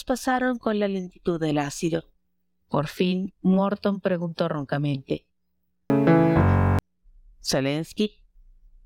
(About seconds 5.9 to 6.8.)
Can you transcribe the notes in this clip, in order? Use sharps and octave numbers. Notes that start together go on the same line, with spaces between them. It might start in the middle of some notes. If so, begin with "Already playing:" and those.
Already playing: C#3 A3
E3
F#1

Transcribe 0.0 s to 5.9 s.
pasaron con la lentitud del ácido. Por fin, Morton preguntó roncamente.